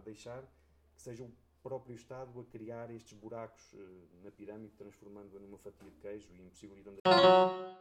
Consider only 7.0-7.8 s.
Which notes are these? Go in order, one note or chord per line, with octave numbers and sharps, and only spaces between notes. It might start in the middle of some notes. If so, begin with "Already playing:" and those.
F#3
F4
C#4
F#3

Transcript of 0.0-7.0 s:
deixar que seja o próprio Estado a criar estes buracos uh, na pirâmide, transformando-a numa fatia de queijo e impossibilitando